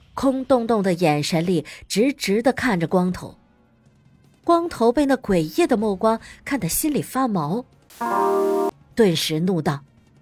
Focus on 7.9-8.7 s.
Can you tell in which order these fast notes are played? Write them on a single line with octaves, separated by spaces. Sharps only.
A#3 F4 G3 D#4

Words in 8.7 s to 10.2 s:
顿时怒道